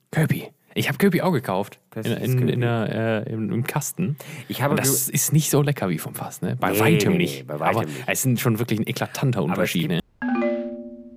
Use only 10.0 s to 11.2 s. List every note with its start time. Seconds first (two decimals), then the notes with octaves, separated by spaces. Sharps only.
10.22 B3
10.28 A#3
10.35 F4
10.42 D5